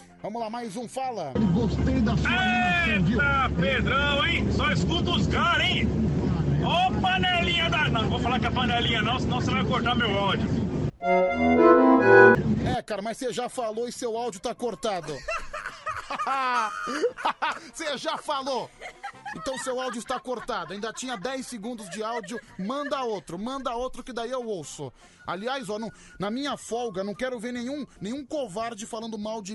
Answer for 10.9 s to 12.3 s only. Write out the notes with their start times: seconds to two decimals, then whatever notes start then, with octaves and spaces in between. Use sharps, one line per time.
11.03 F#3 F5
11.29 E2 F5
11.57 E4 F4 A4 B4
11.74 A#3 C4 E4
11.99 A#2 G3 B4 G#5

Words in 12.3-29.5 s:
É, cara, mas você já falou e seu áudio tá cortado. Você já falou! Então seu áudio está cortado. Ainda tinha 10 segundos de áudio. Manda outro, manda outro que daí eu ouço. Aliás, ó, não- na minha folga, não quero ver nenhum, nenhum covarde falando mal de